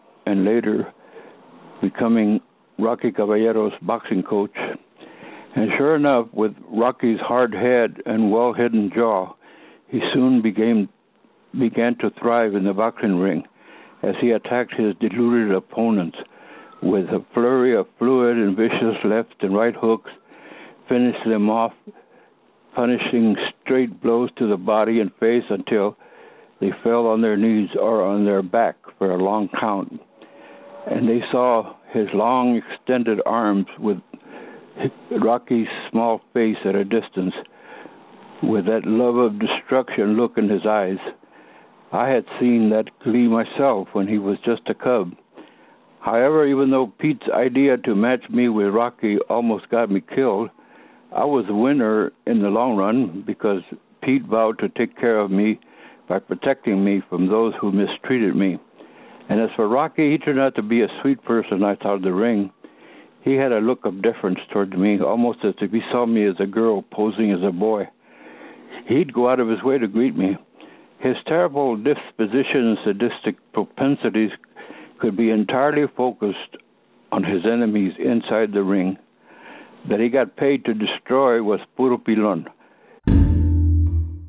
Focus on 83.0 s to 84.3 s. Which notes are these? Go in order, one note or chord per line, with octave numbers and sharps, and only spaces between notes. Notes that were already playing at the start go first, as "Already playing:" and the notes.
E2 D4